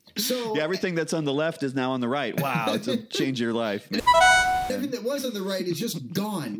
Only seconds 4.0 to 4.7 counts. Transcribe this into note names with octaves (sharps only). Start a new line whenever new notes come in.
B5
E5
F#5